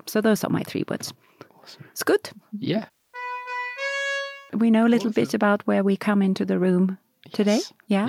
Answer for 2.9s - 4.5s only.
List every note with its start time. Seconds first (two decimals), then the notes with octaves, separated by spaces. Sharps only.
3.14 B4
3.46 B4
3.77 C#5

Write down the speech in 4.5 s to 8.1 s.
We know a little awesome. bit about where we come into the room today. Yes. Yeah.